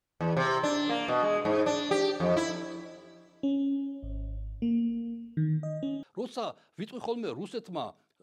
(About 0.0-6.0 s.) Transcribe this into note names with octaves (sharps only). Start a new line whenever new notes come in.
E2
C3
D4
A#3
B2
G#3
G#2
D4
G4
F2
E4
C#4
G#1
A#3
D#3
D#5
C#4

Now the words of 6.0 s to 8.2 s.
როცა ვიტყვი ხოლმე რუსეთმა